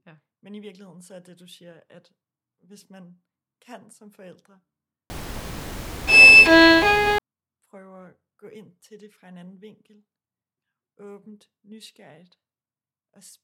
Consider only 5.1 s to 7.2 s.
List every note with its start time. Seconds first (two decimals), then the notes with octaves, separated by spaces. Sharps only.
6.10 E7
6.49 E4
6.85 G#4